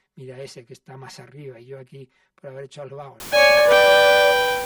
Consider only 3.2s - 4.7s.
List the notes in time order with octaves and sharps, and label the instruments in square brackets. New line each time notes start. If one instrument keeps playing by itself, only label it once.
[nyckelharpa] C#5 G#5 [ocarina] D5
[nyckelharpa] B4 G5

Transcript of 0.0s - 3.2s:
mira ese que está más arriba y yo aquí por haber hecho algo vago.